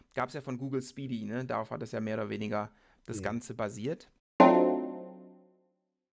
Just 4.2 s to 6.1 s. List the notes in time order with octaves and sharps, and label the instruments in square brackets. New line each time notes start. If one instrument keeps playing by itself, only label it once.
[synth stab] F#3 A3 C4 D4 D#4 F4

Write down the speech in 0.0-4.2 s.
gab es ja von Google Speedy, ne? darauf hat das ja mehr oder weniger das Mhm. Ganze basiert.